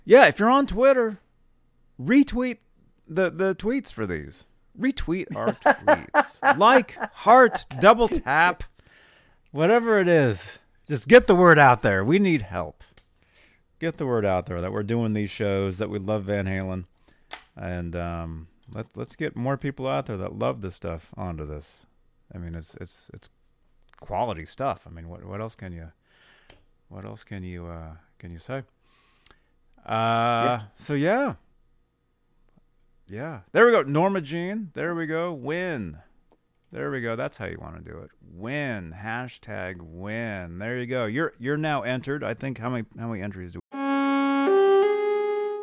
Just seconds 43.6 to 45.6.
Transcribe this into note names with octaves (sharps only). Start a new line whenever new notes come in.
C#4
G4
G#4